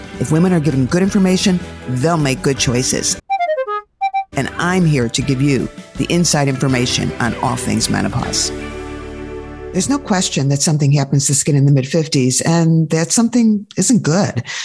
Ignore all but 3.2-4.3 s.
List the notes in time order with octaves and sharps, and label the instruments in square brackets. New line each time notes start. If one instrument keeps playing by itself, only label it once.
[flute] G5
F5
D#5
C5
G#4
G5
G5